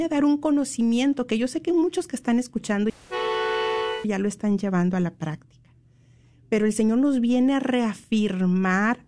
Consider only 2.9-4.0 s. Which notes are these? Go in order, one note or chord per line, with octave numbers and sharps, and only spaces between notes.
F#4 A4 B4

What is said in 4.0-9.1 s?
ya lo están llevando a la práctica. Pero el Señor nos viene a reafirmar